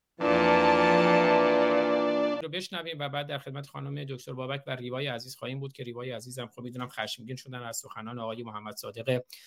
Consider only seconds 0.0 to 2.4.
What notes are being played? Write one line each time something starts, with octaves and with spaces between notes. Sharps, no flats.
F2 A#2 E3 D4 A5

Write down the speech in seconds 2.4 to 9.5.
رو بشنویم و بعد در خدمت خانم دکتر بابک و ریوای عزیز خواهیم بود که ریوای عزیزم خب می‌دونم خشمگین شدن از سخنان آقای محمد صادق